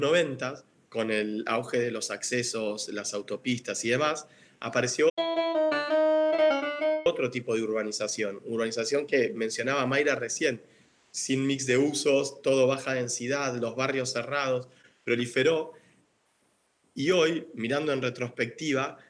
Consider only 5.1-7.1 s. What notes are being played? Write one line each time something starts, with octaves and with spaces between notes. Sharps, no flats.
E4
E4
D#4
D4
D#4
E4
D#4
C#4
D4
D#4